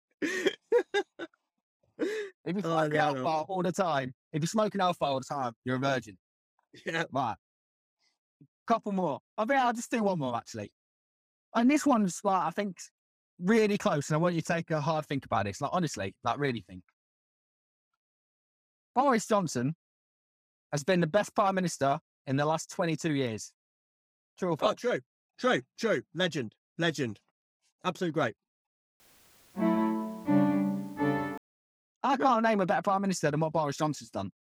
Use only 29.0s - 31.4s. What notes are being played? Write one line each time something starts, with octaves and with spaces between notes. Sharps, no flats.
F#3 A3 E4
C#3 G3 D4
C#3 G3 D4 A4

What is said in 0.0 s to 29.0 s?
if you oh, smoke oh, all the time, if you're smoking alpha all the time, you're a virgin. Yeah. Right. Couple more. I think I'll just do one more actually. And this one's like I think really close, and I want you to take a hard think about this. Like honestly, like really think. Boris Johnson has been the best prime minister in the last 22 years. True or oh, false? Oh, true. True. True. Legend. Legend. Absolutely great.